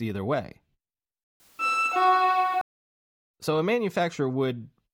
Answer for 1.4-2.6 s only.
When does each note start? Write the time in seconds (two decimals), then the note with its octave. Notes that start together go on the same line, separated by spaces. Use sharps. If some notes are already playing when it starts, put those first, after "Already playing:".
1.61 E6
1.94 F#4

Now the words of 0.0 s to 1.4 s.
either way.